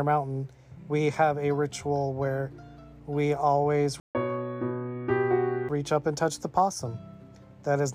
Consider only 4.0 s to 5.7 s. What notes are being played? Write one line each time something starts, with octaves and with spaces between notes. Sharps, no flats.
B2 C#5
B2
B2 G4
F#4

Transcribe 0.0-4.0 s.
Mountain, we have a ritual where we always